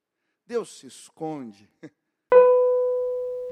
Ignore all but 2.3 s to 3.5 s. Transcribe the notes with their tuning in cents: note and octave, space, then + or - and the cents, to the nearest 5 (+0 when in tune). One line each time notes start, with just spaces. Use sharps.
B4 +20